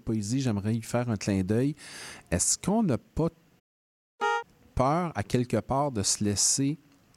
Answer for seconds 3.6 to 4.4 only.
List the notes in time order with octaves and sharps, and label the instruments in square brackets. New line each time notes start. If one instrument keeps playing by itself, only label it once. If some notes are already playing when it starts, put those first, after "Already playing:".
[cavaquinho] G#4 [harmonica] A#4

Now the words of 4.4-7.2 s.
peur à quelque part de se laisser